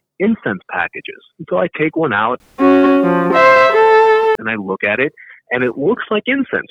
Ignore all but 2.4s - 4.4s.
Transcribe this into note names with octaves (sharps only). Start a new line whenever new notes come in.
C#4 F#4
F3
C5 E5
A4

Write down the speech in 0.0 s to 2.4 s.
incense packages. And so I take one out